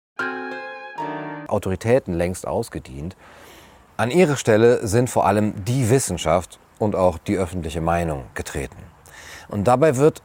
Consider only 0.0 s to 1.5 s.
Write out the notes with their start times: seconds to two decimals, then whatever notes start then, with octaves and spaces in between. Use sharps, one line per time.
0.19 C4 F#4 A4 G#5 F6 G6 G#6
0.51 C5
0.98 D#3 F#3 A3 D4 A#5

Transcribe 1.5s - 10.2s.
Autoritäten längst ausgedient. An ihre Stelle sind vor allem die Wissenschaft und auch die öffentliche Meinung getreten. Und dabei wird